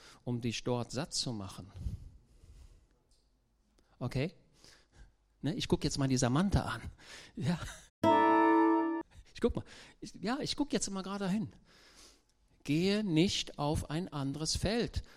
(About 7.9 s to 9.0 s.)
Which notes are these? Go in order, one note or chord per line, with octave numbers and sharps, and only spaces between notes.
D4 E4 A4 A#5